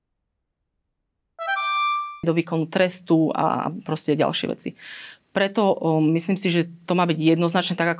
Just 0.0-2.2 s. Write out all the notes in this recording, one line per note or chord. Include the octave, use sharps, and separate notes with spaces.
E5
G5
D6